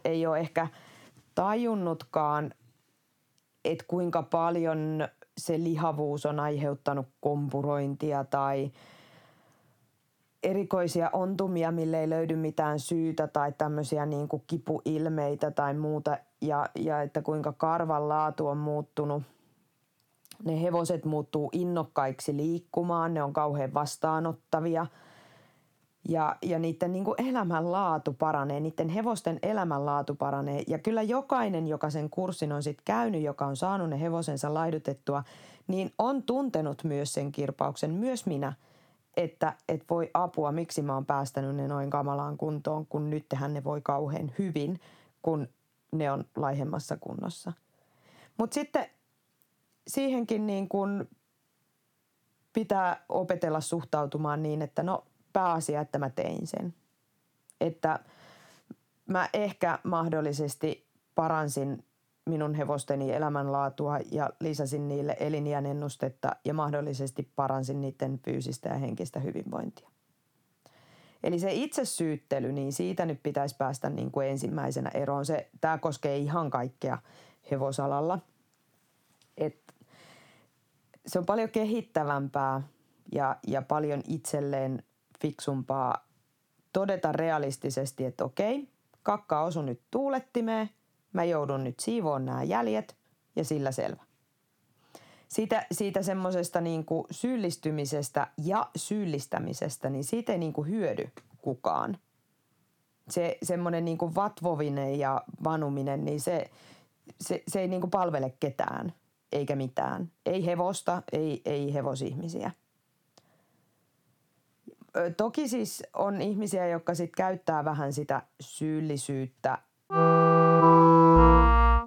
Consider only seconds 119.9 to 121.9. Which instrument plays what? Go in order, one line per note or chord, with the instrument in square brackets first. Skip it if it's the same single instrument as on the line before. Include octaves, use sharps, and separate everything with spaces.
[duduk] E3 [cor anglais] G4
[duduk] E3 [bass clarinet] E4
[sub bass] A#1 [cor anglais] A#3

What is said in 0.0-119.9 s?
ei ole ehkä tajunnutkaan, että kuinka paljon se lihavuus on aiheuttanut kompurointia tai– erikoisia ontumia, mille ei löydy mitään syytä tai tämmöisiä niin kuin kipuilmeitä tai muuta ja, ja että kuinka karvan laatu on muuttunut. Ne hevoset muuttuu innokkaiksi liikkumaan, ne on kauhean vastaanottavia ja, ja niiden niin elämänlaatu paranee, niiden hevosten elämänlaatu paranee. Ja kyllä jokainen, joka sen kurssin on sitten käynyt, joka on saanut ne hevosensa laidutettua, niin on tuntenut myös sen kirpauksen, myös minä– että et voi apua, miksi mä oon päästänyt ne noin kamalaan kuntoon, kun nyt ne voi kauhean hyvin, kun ne on laihemmassa kunnossa. Mutta sitten siihenkin niin kun pitää opetella suhtautumaan niin, että no pääasia, että mä tein sen. Että mä ehkä mahdollisesti paransin minun hevosteni elämänlaatua ja lisäsin niille eliniän ennustetta ja mahdollisesti paransin niiden fyysistä ja henkistä hyvinvointia. Eli se itsesyyttely, niin siitä nyt pitäisi päästä niin kuin ensimmäisenä eroon. Se, tämä koskee ihan kaikkea hevosalalla. Et se on paljon kehittävämpää ja, ja paljon itselleen fiksumpaa todeta realistisesti, että okei, kakka osui nyt tuulettimeen– Mä joudun nyt siivoon nämä jäljet ja sillä selvä. Siitä, siitä semmoisesta niin syyllistymisestä ja syyllistämisestä, niin siitä ei niin kuin hyödy kukaan. Se semmoinen niin kuin vatvovinen ja vanuminen, niin se, se, se ei niin kuin palvele ketään eikä mitään. Ei hevosta, ei, ei hevosihmisiä. Toki siis on ihmisiä, jotka sit käyttää vähän sitä syyllisyyttä